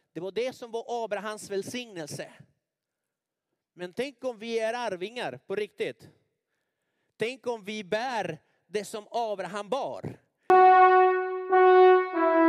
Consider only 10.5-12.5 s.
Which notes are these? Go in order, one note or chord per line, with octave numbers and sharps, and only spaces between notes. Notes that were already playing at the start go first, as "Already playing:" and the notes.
Already playing: F#4
F#4
E4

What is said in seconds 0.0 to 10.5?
Det var det som var Abrahams välsignelse. Men tänk om vi är arvingar på riktigt. Tänk om vi bär det som Abraham bar.